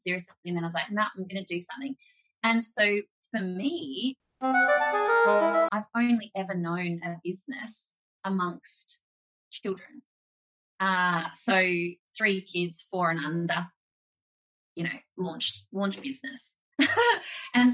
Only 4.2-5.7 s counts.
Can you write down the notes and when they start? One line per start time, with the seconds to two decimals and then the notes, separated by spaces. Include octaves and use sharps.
4.42 C4
4.54 F#5
4.68 D5
4.80 A5
4.93 G#4
5.08 A#4
5.25 G#3
5.40 E4
5.54 E5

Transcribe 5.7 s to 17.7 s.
I've only ever known a business amongst children. Uh, so three kids, four and under, you know, launched launch business. and